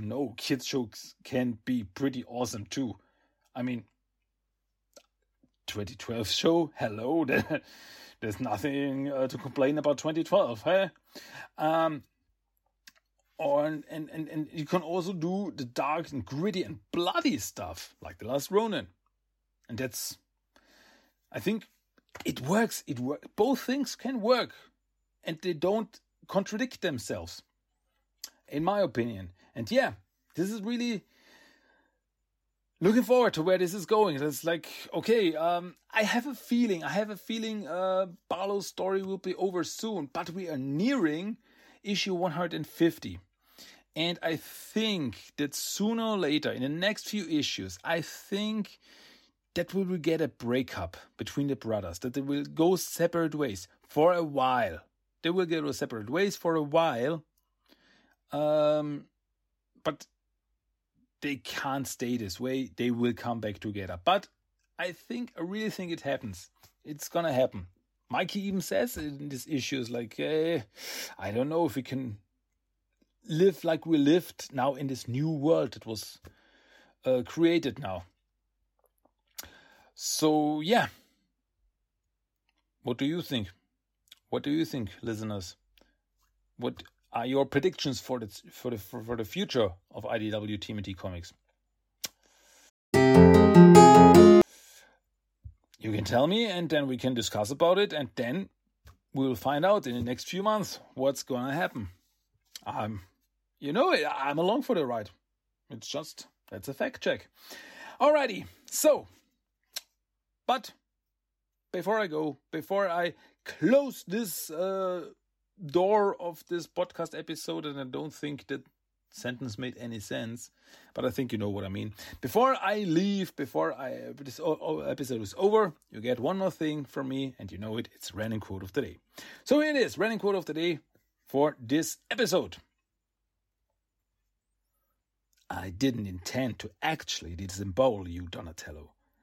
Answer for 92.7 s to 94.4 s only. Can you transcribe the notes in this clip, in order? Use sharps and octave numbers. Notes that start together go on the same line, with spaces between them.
C3 G4
F2
G#3
F3
C3 G#4
F2
G#3 F4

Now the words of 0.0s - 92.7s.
No, kids shows can be pretty awesome too. I mean, 2012 show, hello, there's nothing uh, to complain about 2012, hey? Um, or, and, and, and you can also do the dark and gritty and bloody stuff, like The Last Ronin. And that's, I think it works. It work. Both things can work and they don't contradict themselves, in my opinion. And yeah, this is really looking forward to where this is going. It's like, okay, um, I have a feeling, I have a feeling, uh, Barlow's story will be over soon, but we are nearing issue 150. And I think that sooner or later, in the next few issues, I think that we will get a breakup between the brothers, that they will go separate ways for a while. They will go separate ways for a while. Um, but they can't stay this way. They will come back together. But I think, I really think it happens. It's gonna happen. Mikey even says in this issue is like, eh, I don't know if we can live like we lived now in this new world that was uh, created now. So yeah, what do you think? What do you think, listeners? What are your predictions for the for the for, for the future of IDW TMNT Comics?